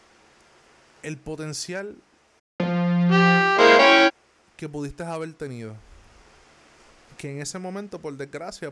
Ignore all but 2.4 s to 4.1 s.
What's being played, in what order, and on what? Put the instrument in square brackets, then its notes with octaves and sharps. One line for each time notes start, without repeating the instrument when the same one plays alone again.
[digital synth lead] F3
[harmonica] G4
[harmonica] G#3 A#3 C5 [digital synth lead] E4
[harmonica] C#4 C#5 G5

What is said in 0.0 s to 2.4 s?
el potencial